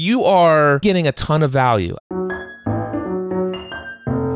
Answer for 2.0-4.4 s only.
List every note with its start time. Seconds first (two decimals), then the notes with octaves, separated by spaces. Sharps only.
2.11 F#3
2.30 G#6
2.66 A1
2.93 D4
3.06 F#3
3.31 F#3
3.54 F7
3.72 G6
4.07 F1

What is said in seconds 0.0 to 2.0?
you are getting a ton of value